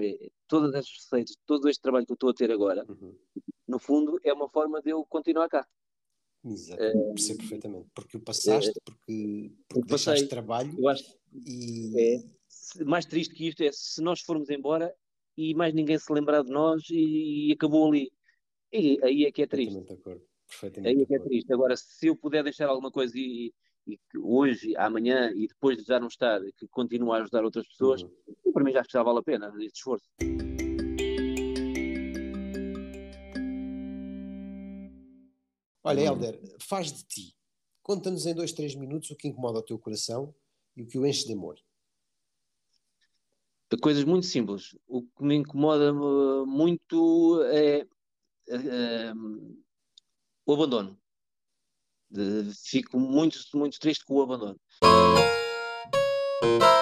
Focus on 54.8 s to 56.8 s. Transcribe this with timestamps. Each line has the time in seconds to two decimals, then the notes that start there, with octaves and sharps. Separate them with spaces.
54.82 F2 A2 E4 C#5 C6 D#6
55.15 A#4 F5 G#5
55.93 C#5
56.42 A#2
56.60 E4 A#4 C5 E5